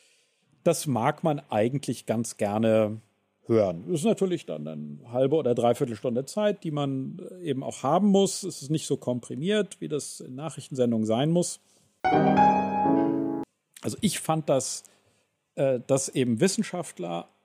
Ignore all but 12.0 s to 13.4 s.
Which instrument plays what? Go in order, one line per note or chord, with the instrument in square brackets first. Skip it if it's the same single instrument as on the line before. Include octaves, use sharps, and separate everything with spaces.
[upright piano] F#5
D#3 G3 C4 D#4 G5
G5
G#5
C#3 E3 A3 C#4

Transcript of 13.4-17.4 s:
Also ich fand das, äh, dass eben Wissenschaftler